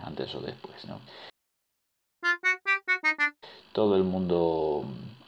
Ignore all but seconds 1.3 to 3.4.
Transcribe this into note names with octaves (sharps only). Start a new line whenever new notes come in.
F4
F#4
G4
F#4
D#4
D4